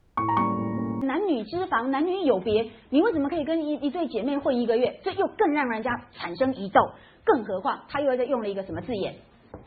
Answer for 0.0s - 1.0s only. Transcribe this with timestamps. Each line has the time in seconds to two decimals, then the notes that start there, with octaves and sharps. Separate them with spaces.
0.17 A2 C#6
0.28 A#5
0.37 G3 A#3 C#4 C#6
0.56 A2
0.75 G3 A#3 C#4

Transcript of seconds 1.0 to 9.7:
男女之防，男女有别，你为什么可以跟一一对姐妹混一个月？这又更让人家产生疑窦。更何况他又在用了一个什么字眼？